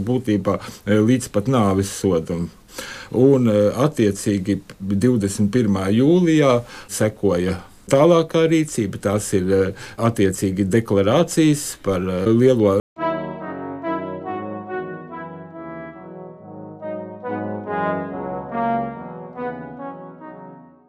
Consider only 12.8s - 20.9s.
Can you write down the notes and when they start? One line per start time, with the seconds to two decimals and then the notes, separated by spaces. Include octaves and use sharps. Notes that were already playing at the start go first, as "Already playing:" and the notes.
12.98 D#2 D#3 F#3 E4
13.40 F#2 C#3 F#3 D#4
13.83 F#2 D#3 F#3 E4
14.26 G#2 F#3 F#4
14.68 E2 D#3 F#3 F#4
15.11 F#2 E3 E4
15.53 D#2 C#3 E3 E4
15.96 E2 B2 F#3
16.39 G#2 D#3 F#3
16.80 G#2 F#3 D#4
17.24 G#2 F#3 B3
17.66 F#2 E3 G#3
18.09 C#2 B2 F#3
18.51 C#2 C#3 F#3 A#3
18.93 E2 B2 F#3
19.36 D#2 C#3 E3 B3
19.78 E2 B2 F#3 C#4
20.21 E2 C#3 F#3 D#4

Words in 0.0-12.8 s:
būtībā līdz pat nāves sodam. Un, attiecīgi, 21. jūlijā sekoja Tālākā rīcība tās ir attiecīgi deklarācijas par lielo